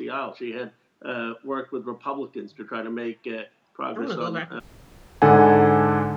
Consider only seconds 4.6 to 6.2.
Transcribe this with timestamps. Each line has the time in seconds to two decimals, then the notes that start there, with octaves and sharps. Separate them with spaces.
5.22 G#2 D3 A4 F#5 G#5